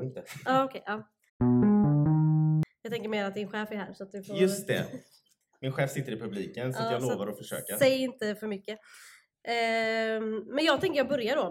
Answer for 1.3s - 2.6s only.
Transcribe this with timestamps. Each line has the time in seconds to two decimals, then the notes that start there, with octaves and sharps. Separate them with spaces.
1.41 B2
1.62 G#3
1.84 D3
2.06 D#3